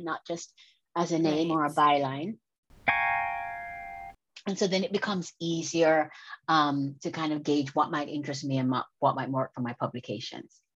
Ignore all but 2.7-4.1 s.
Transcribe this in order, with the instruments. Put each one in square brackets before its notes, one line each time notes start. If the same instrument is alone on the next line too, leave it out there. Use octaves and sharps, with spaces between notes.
[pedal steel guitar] F5 G5 G#5 A#5 C#6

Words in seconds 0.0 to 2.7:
not just as a name right. or a byline.